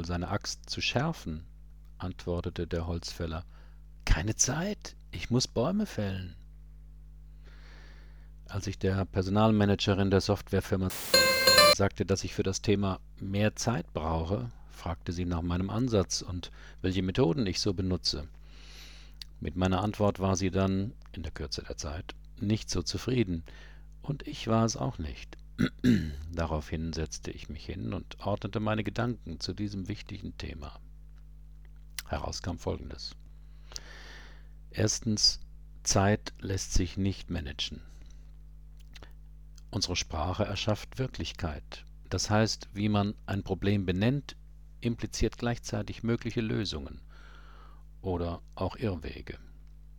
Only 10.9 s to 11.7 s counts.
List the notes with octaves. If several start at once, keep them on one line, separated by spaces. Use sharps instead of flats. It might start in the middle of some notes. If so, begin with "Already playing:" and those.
C5
C5
D5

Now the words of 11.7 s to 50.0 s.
sagte, dass ich für das Thema mehr Zeit brauche, fragte sie nach meinem Ansatz und welche Methoden ich so benutze. Mit meiner Antwort war sie dann, in der Kürze der Zeit, nicht so zufrieden, und ich war es auch nicht. Daraufhin setzte ich mich hin und ordnete meine Gedanken zu diesem wichtigen Thema. Heraus kam Folgendes. Erstens, Zeit lässt sich nicht managen. Unsere Sprache erschafft Wirklichkeit. Das heißt, wie man ein Problem benennt, impliziert gleichzeitig mögliche Lösungen oder auch Irrwege.